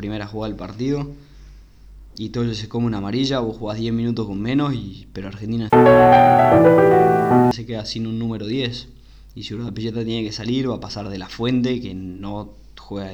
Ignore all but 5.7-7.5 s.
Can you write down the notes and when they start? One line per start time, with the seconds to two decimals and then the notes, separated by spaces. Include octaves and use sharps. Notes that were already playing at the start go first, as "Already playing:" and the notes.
5.72 B2 A4
5.86 C#5
5.99 F#5
6.12 G5
6.26 F#5
6.39 E5
6.51 A2 E3 D5
6.65 B4
6.78 G4
6.91 F#4
7.31 B2